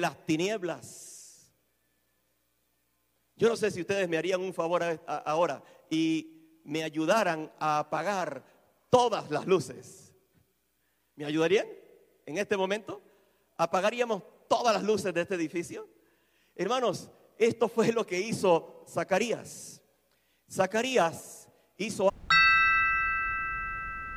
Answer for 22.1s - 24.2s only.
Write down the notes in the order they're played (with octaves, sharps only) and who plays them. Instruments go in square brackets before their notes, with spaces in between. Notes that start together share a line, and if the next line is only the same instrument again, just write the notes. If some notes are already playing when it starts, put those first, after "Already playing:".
[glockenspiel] E6 G6 B6 E7